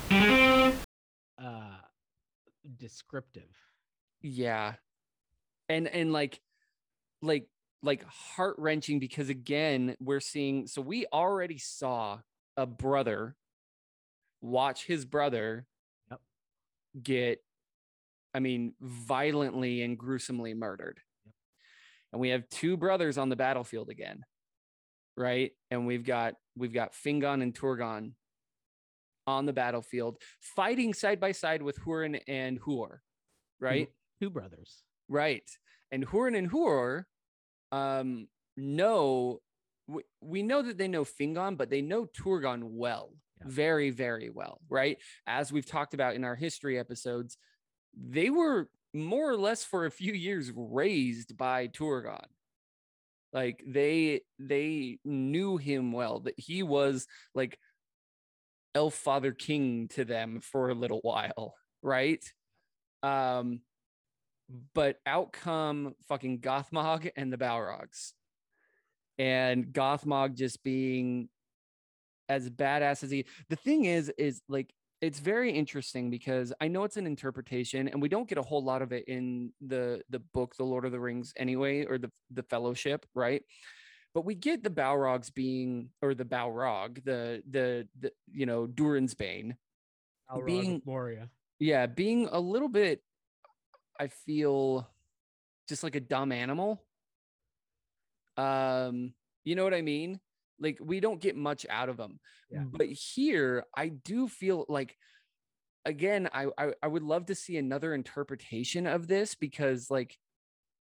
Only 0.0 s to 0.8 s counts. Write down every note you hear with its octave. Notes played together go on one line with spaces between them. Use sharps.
G3
G#3
C4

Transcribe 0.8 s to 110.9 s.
uh descriptive. Yeah. And and like like like heart-wrenching because again, we're seeing so we already saw a brother watch his brother Yep. get I mean violently and gruesomely murdered. And we have two brothers on the battlefield again. Right? And we've got we've got Fingon and Turgon on the battlefield fighting side by side with Hurin and Huor. Right? Two brothers. Right. And Hurin and Huor um, know, we, we know that they know Fingon, but they know Turgon well, Yeah. very, very well. Right. As we've talked about in our history episodes, they were more or less for a few years raised by Turgon. Like they they knew him well, that he was like elf father king to them for a little while, right? Um, but out come fucking Gothmog and the Balrogs. And Gothmog just being as badass as he the thing is, is like it's very interesting because I know it's an interpretation and we don't get a whole lot of it in the the book, The Lord of the Rings, anyway, or the the fellowship, right? But we get the Balrogs being or the Balrog, the the the you know, Durin's Bane, Balrog Being- Moria. yeah, being a little bit, I feel just like a dumb animal. Um, you know what I mean? Like we don't get much out of them, Yeah. but here I do feel like, again, I, I I would love to see another interpretation of this because like,